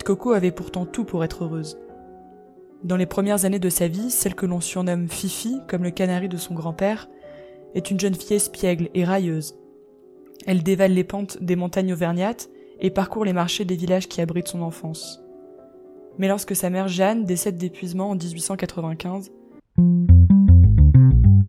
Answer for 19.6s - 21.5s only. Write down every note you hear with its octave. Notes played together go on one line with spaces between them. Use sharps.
F3
F2
G3
F2
G#1
D2
C3
A#1
G2